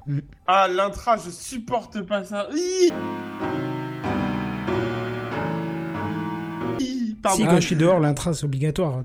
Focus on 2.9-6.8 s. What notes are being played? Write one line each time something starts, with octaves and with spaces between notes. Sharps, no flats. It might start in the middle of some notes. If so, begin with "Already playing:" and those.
Already playing: G#2 F3 A3 C4 D#4
C3 D#3 F#3
D2 C3 D#3 G3 B3
B1 A#2 F#3
F#2 C#3 E3 A3 D4
G#2 E3 A3
A#2 F#3 A#3